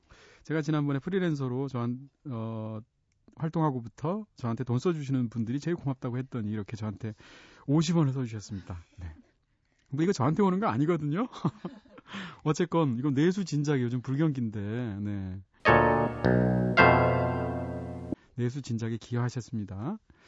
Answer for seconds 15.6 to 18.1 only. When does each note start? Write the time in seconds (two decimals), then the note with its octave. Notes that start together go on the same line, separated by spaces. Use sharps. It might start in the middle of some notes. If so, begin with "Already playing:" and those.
15.65 D2 A#2 A4 C#5 D#5
16.25 B1
16.77 F2 B2 A3 C5 E5 F5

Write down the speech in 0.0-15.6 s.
제가 지난번에 프리랜서로 저한 어 활동하고부터 저한테 돈 써주시는 분들이 제일 고맙다고 했더니 이렇게 저한테 50원을 써주셨습니다. 네. 뭐 이거 저한테 오는 거 아니거든요. 어쨌건 이건 내수 진작이 요즘 불경기인데 네.